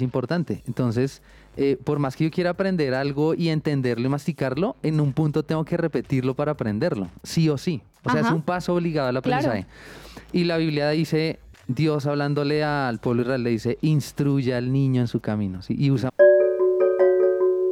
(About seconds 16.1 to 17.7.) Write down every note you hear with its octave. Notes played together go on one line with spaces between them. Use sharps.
F#4 D5
A4 C#5
F#4
A4 C#5
F#4 C#5 F5
A4 C#5
F#4